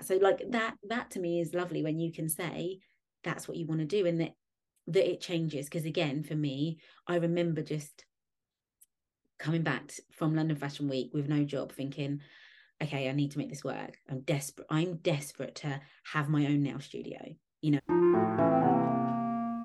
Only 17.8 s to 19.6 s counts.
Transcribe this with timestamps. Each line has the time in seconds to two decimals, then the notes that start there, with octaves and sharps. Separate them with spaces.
17.89 F3 D#4
18.01 F4
18.14 A2 F#4
18.38 E3 C#4
18.50 C4
18.62 C3 B3
18.74 A#3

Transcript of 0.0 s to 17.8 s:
So like that that to me is lovely when you can say that's what you want to do and that that it changes. Because again, for me, I remember just coming back from London Fashion Week with no job, thinking, okay, I need to make this work. I'm desperate. I'm desperate to have my own nail studio, you know.